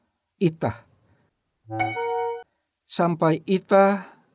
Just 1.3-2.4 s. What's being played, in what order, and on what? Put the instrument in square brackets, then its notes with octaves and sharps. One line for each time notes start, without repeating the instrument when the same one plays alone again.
[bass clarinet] A2
[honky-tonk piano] F#5 C#7
[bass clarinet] A#4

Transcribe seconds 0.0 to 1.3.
ita.